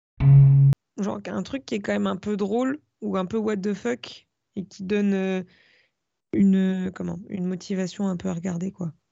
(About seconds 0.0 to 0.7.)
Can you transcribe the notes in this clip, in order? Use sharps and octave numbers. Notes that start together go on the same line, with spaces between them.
C#3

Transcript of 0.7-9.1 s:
Genre un truc qui est quand même un peu drôle ou un peu what the fuck et qui donne euh, une comment une motivation un peu à regarder quoi.